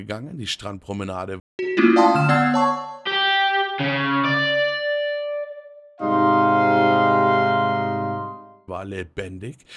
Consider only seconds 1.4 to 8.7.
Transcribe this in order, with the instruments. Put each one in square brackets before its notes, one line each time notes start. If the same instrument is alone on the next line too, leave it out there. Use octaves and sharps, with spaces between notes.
[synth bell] F#4
A3 A#3 C#4 E4 F4
D5 F5 G5 A5 C6 D#6
D3 F6 E7
B3 D5 F#5 E6 G#6 C7
C#5 A5 C#6
[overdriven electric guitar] G4
C#3
D5
[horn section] G#2 C3 G3 D#4 F5 C6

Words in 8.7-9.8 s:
war lebendig.